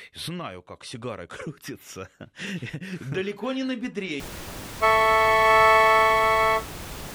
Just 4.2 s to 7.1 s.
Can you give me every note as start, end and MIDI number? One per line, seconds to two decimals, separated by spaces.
4.82 6.56 69
4.82 6.56 76
4.82 6.56 85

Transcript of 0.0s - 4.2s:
знаю, как сигары крутятся. Далеко не на бедре.